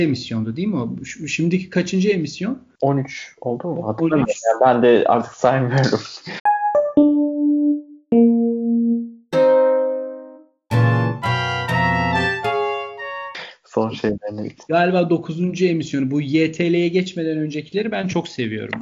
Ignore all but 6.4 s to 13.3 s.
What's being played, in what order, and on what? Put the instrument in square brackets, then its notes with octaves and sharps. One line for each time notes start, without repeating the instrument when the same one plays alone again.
[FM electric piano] G#5
D5
D4
A#3
[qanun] C4 D#4 C5
[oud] A#2 C#3 E3 [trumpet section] F4 A5
[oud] F#2 B2 [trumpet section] F5 G5 B5
[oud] F2 B2 F3 [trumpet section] E5 A#5
[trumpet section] G4 A5
[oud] G#4 [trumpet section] C#5 F5
[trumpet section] C#5 A#5